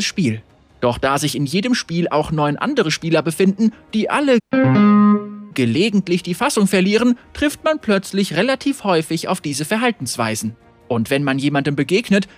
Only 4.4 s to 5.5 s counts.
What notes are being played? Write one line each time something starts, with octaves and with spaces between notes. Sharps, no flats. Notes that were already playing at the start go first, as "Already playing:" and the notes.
C4
C3
G#3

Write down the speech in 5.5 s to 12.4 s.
gelegentlich die Fassung verlieren, trifft man plötzlich relativ häufig auf diese Verhaltensweisen. Und wenn man jemandem begegnet,